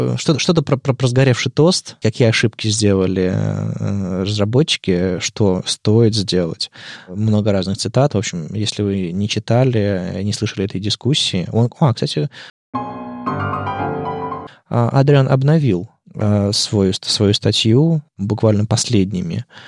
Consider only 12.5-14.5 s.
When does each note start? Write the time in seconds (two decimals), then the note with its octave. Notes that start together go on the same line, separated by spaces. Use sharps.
12.74 B1 B2 G#5 C6
13.26 G#1 G2 D3 C6 D#6
13.40 D6 F6
13.52 C6 D#6
13.66 G5 B5
13.79 F1 D#2 D3 F3 F5 G#5
14.05 G5 B5
14.22 B5
14.31 C6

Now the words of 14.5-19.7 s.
а, Адриан обновил Э, свою, свою статью буквально последними,